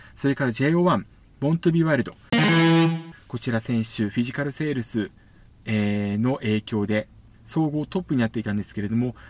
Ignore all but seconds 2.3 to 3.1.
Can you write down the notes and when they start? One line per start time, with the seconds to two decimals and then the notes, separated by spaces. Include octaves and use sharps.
2.33 A#3
2.38 D#3
2.43 G#3
2.48 E3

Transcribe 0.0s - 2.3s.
それから JO1、ボントビワイルド。